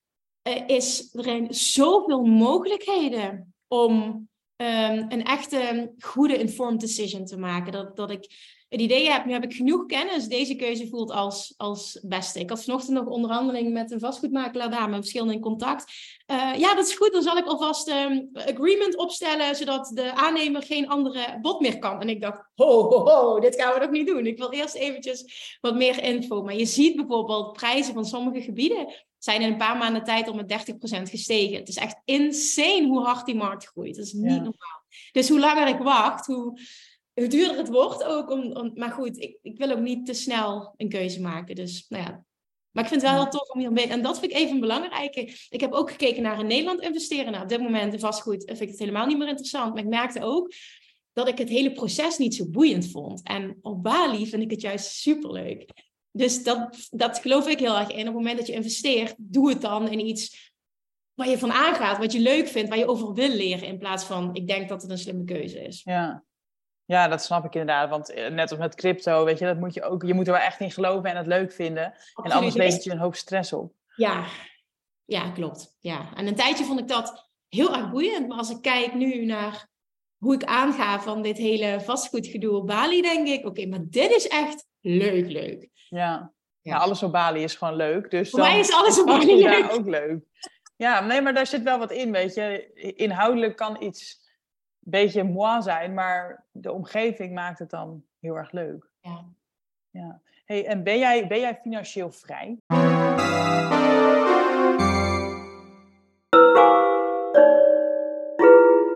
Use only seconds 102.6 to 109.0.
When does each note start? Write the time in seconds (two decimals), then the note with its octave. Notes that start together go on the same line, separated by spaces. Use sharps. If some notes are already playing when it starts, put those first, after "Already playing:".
102.70 E3 B3 C4 C#5
103.17 G2 E3 F5 D#6 E6 B6
103.70 C4 D4 A4 A#4 D5 D#5
104.25 C4 F4 F#4 C5
104.78 F2 G3 D6 C7 C#7
106.33 E4 B4 C5 E6
106.55 G4 A#4 C5 F5 G#5 D6
107.34 D#4 C#5 D5
108.39 E4 F4 G#4 B4